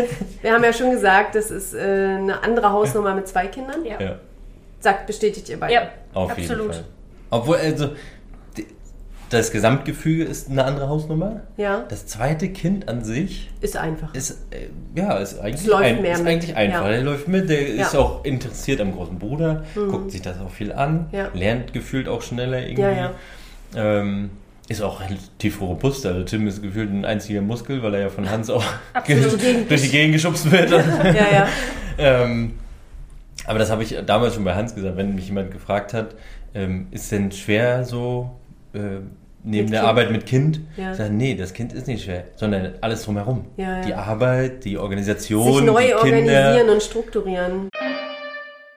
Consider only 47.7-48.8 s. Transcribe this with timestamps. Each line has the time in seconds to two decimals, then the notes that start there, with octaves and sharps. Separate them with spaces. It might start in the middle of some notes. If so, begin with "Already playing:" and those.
47.75 D#5
47.81 C4
47.86 D5